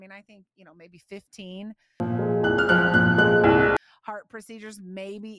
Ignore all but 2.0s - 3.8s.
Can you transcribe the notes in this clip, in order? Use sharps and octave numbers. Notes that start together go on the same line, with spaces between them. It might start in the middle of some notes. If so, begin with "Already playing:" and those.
Already playing: A#2 F3
G#3
C2 F#6
F6
F3 F#6
A#2 F#6
G#3 F#6
C2